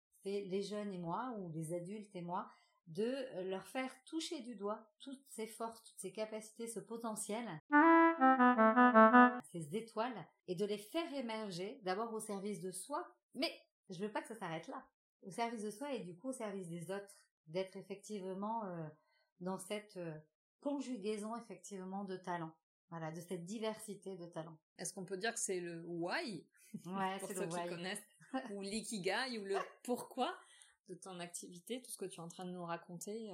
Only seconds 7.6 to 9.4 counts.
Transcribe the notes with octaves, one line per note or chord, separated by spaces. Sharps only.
D4
E4
C4
B3
A3
B3
A3
B3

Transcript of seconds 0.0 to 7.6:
c'est les jeunes et moi, ou les adultes et moi, de euh, leur faire toucher du doigt toutes ces forces, toutes ces capacités, ce potentiel,